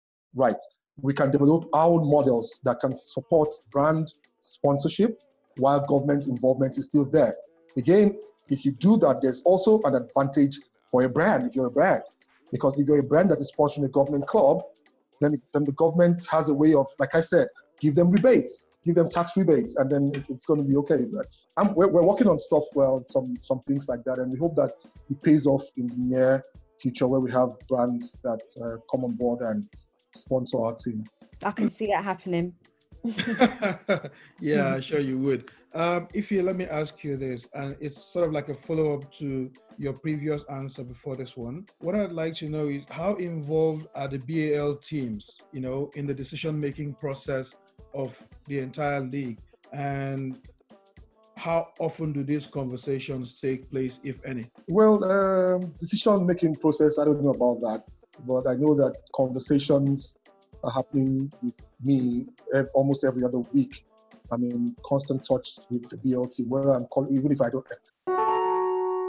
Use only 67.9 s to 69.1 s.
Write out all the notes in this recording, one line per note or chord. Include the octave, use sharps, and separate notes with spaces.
F#4
A4
A#5